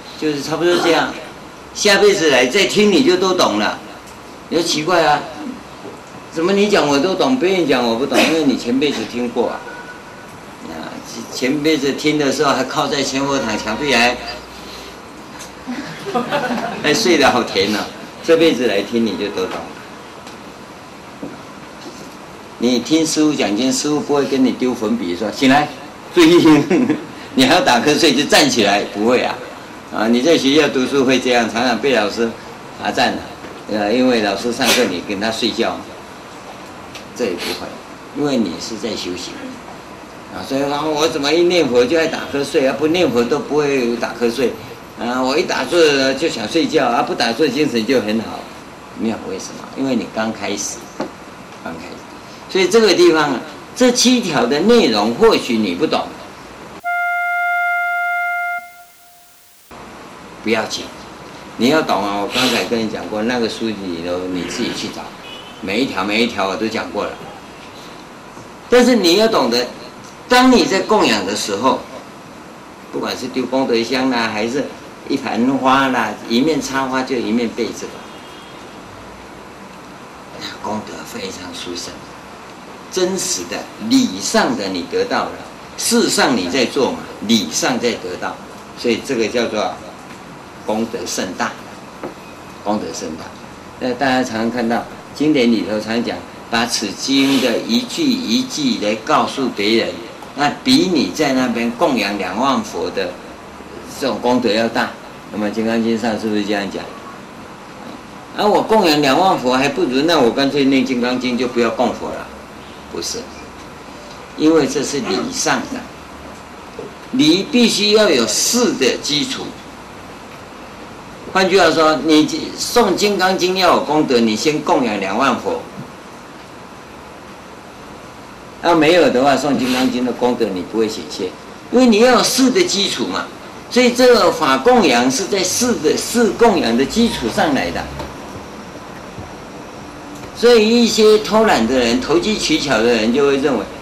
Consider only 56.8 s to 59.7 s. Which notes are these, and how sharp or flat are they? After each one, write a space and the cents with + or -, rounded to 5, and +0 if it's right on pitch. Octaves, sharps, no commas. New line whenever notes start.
F5 +10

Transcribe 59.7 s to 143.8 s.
不要紧，你要懂啊！我刚才跟你讲过，那个书籍里头你自己去找，每一条每一条我都讲过了。但是你要懂得，当你在供养的时候。不管是丢功德箱啦，还是一盆花啦，一面插花就一面被子吧，功德非常殊胜，真实的理上的你得到了，事上你在做嘛，理上在得到，所以这个叫做功德甚大，功德甚大。那大家常常看到经典里头常讲，把此经的一句一句来告诉别人。那比你在那边供养两万佛的这种功德要大。那么《金刚经》上是不是这样讲？而、啊、我供养两万佛还不如，那我干脆念《金刚经》就不要供佛了。不是，因为这是理上的，礼必须要有事的基础。换句话说，你诵《金刚经》要有功德，你先供养两万佛。要没有的话，诵《金刚经》的功德你不会显现，因为你要有事的基础嘛。所以这个法供养是在事的事供养的基础上来的。所以一些偷懒的人、投机取巧的人就会认为，